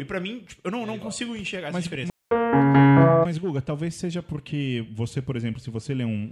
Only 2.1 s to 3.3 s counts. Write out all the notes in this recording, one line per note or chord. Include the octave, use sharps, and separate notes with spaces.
A#3
C#3
C#3
E3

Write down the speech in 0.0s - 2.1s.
E pra mim, tipo, eu não, não consigo enxergar essa Mas, diferença.